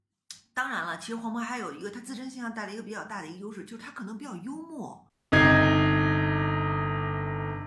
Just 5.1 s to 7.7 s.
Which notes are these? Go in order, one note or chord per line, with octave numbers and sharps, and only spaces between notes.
G1 C3 D#4 D#5 G#6 C7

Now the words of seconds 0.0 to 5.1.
当然了，其实黄渤还有一个他自身形象带来一个比较大的一个优势，就是他可能比较幽默。